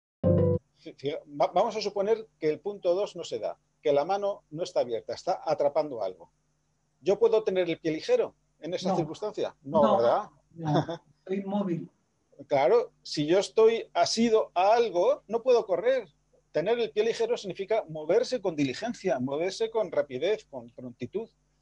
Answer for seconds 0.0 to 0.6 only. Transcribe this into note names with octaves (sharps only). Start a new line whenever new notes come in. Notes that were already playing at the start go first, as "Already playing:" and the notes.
G2 D3 F3 C5
B4